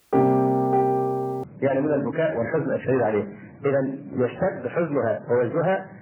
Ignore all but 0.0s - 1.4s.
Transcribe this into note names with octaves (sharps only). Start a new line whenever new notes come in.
C3 G3 A#3 G4
G4